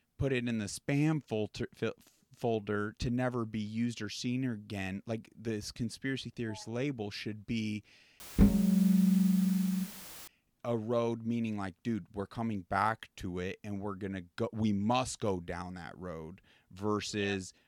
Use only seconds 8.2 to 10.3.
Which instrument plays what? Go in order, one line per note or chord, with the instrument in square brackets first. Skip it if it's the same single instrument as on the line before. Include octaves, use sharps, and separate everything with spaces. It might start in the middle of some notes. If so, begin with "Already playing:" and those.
[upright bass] F#3 G#3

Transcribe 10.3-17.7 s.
a road meaning like dude we're coming back to it and we're gonna go we must go down that road versus